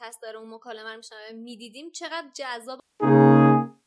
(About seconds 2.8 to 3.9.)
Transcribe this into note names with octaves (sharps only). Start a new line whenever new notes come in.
C#3 A#3 D#4 G#4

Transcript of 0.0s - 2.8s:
هست داره اون مکالمه رو میشنوه می‌دیدیم چقدر جذاب